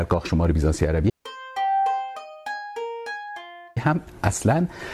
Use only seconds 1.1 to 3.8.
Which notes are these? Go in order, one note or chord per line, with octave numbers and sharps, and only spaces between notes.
C5
G4
C5
D#5
G#5
A#4
G#5
F4